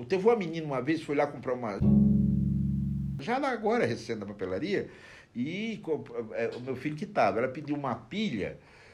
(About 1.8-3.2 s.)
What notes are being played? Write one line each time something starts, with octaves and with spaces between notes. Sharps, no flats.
C#2 G#2 F#3 G#3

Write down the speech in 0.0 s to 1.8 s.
Teve uma menina uma vez, foi lá comprar uma.